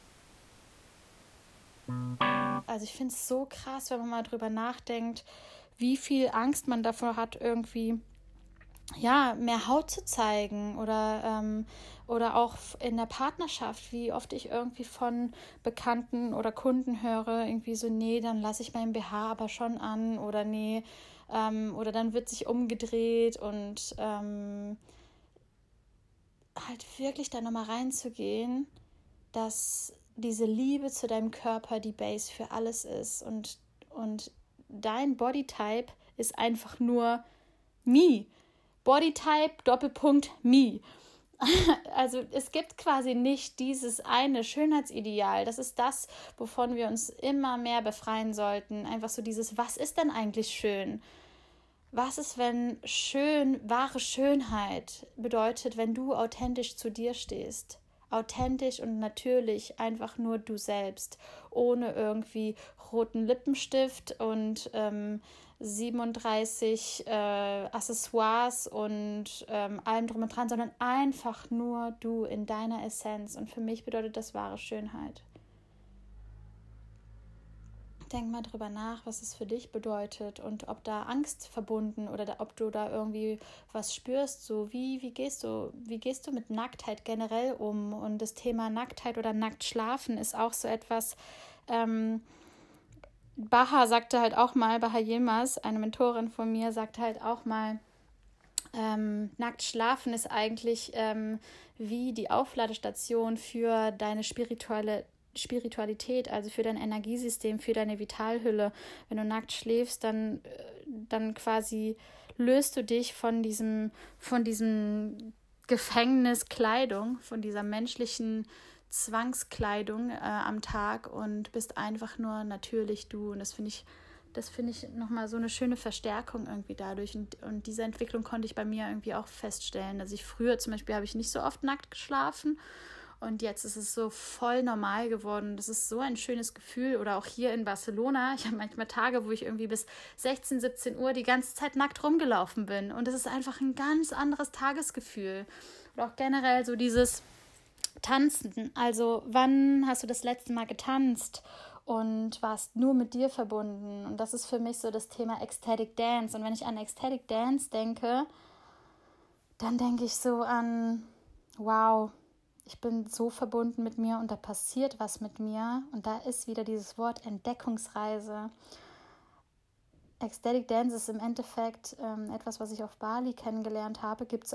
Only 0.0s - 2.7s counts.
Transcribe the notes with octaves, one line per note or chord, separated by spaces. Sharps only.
B2
C#2 G3 B3 C#5 D5 B5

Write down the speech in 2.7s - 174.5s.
Also ich finde es so krass, wenn man mal drüber nachdenkt, wie viel Angst man davor hat, irgendwie ja, mehr Haut zu zeigen oder, ähm, oder auch in der Partnerschaft, wie oft ich irgendwie von Bekannten oder Kunden höre, irgendwie so, nee, dann lasse ich meinen BH aber schon an oder nee, ähm, oder dann wird sich umgedreht und ähm, halt wirklich da nochmal reinzugehen, dass diese Liebe zu deinem Körper die Base für alles ist und, und dein Bodytype ist einfach nur me. Bodytype Doppelpunkt me. Also es gibt quasi nicht dieses eine Schönheitsideal. Das ist das, wovon wir uns immer mehr befreien sollten. Einfach so dieses, was ist denn eigentlich schön? Was ist, wenn schön, wahre Schönheit bedeutet, wenn du authentisch zu dir stehst? Authentisch und natürlich einfach nur du selbst, ohne irgendwie roten Lippenstift und ähm, 37 äh, Accessoires und ähm, allem drum und dran, sondern einfach nur du in deiner Essenz. Und für mich bedeutet das wahre Schönheit. Denk mal drüber nach, was es für dich bedeutet und ob da Angst verbunden oder ob du da irgendwie was spürst. So wie wie gehst du wie gehst du mit Nacktheit generell um? Und das Thema Nacktheit oder nackt schlafen ist auch so etwas. Ähm, Baha sagte halt auch mal, Baha Yilmaz, eine Mentorin von mir, sagte halt auch mal, ähm, nackt schlafen ist eigentlich ähm, wie die Aufladestation für deine spirituelle Spiritualität, also für dein Energiesystem, für deine Vitalhülle. Wenn du nackt schläfst, dann, äh, dann quasi löst du dich von diesem, von diesem Gefängniskleidung, von dieser menschlichen Zwangskleidung äh, am Tag und bist einfach nur natürlich du. Und das finde ich, das finde ich nochmal so eine schöne Verstärkung irgendwie dadurch. Und, und diese Entwicklung konnte ich bei mir irgendwie auch feststellen. Also ich früher zum Beispiel habe ich nicht so oft nackt geschlafen und jetzt ist es so voll normal geworden. Das ist so ein schönes Gefühl. Oder auch hier in Barcelona. Ich habe manchmal Tage, wo ich irgendwie bis 16, 17 Uhr die ganze Zeit nackt rumgelaufen bin. Und es ist einfach ein ganz anderes Tagesgefühl. Oder auch generell so dieses Tanzen. Also, wann hast du das letzte Mal getanzt? und warst nur mit dir verbunden. Und das ist für mich so das Thema Ecstatic Dance. Und wenn ich an Ecstatic Dance denke, dann denke ich so an, wow, ich bin so verbunden mit mir und da passiert was mit mir. Und da ist wieder dieses Wort Entdeckungsreise. Ecstatic Dance ist im Endeffekt ähm, etwas, was ich auf Bali kennengelernt habe, gibt es